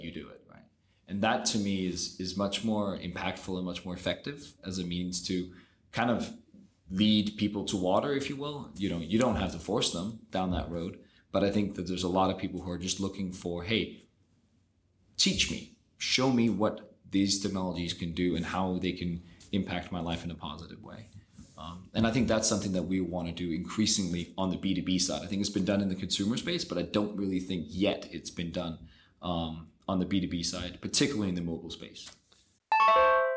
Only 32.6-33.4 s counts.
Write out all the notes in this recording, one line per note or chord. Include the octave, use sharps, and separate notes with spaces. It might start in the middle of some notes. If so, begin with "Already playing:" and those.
A5
C#6
E5
C5